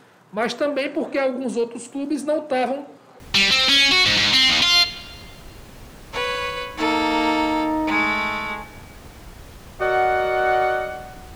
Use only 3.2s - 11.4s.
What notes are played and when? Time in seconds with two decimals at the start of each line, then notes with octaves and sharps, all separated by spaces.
3.35 G3
3.51 C4
3.69 C#4
3.91 F#4
4.06 G#2
4.17 G#2
4.33 C4
4.49 D#2
4.62 F4
6.13 B4 C#5
6.77 A#3 D#4 A4
7.87 G#3 A3
9.80 F#4 A#4 D5 D#5 F#5